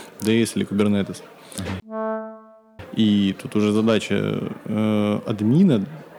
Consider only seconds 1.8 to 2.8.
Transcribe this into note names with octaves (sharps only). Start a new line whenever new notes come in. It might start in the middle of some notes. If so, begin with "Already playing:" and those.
A3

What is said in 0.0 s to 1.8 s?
DS или Kubernetes. Uh-huh.